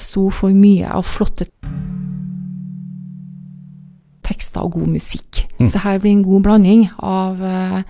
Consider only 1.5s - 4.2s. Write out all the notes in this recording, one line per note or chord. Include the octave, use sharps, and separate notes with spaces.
D3 F#3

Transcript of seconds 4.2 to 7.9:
tekster og god musikk. Så her blir en god blanding av